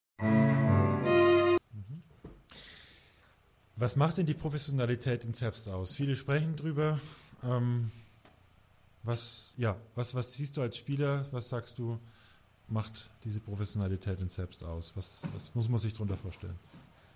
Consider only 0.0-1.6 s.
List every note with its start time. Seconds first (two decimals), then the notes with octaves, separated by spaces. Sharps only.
0.20 A2 C#3
0.65 G2 B2
1.01 F4 D#5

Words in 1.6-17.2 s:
Mhm. Was macht denn die Professionalität in Zerbst aus? Viele sprechen drüber. Ähm, was, ja, was, was siehst du als Spieler? Was sagst du, macht diese Professionalität in Zerbst aus? Was, was muss man sich darunter vorstellen?